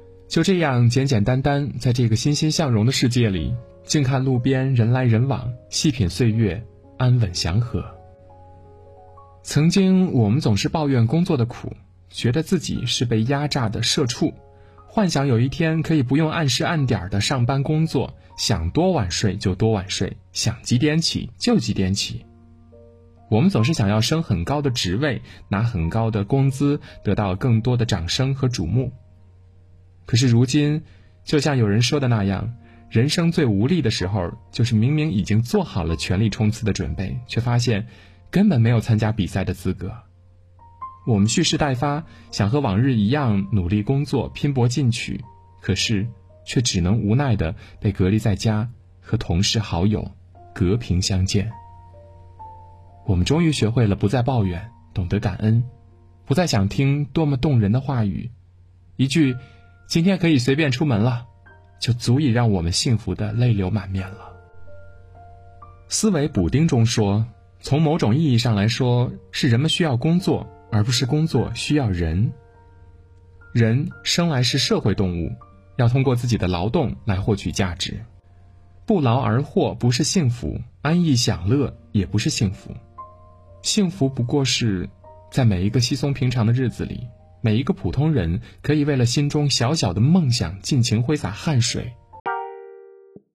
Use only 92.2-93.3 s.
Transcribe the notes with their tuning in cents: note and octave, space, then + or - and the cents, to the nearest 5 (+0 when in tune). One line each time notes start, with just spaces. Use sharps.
G4 +0 A#4 +0 F#5 +0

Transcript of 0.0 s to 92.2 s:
就这样简简单单在这个欣欣向荣的世界里，静看路边人来人往，细品岁月安稳祥和。曾经我们总是抱怨工作的苦，觉得自己是被压榨的社畜。幻想有一天可以不用按时按点的上班工作，想多晚睡就多晚睡，想几点起就几点起。我们总是想要升很高的职位，拿很高的工资，得到更多的掌声和瞩目。可是如今，就像有人说的那样，人生最无力的时候，就是明明已经做好了全力冲刺的准备，却发现根本没有参加比赛的资格。我们蓄势待发，想和往日一样努力工作、拼搏进取，可是却只能无奈的被隔离在家，和同事好友隔屏相见。我们终于学会了不再抱怨，懂得感恩，不再想听多么动人的话语，一句“今天可以随便出门了”，就足以让我们幸福的泪流满面了。思维补丁中说：“从某种意义上来说，是人们需要工作。”而不是工作需要人。人生来是社会动物，要通过自己的劳动来获取价值。不劳而获不是幸福，安逸享乐也不是幸福。幸福不过是在每一个稀松平常的日子里，每一个普通人可以为了心中小小的梦想尽情挥洒汗水，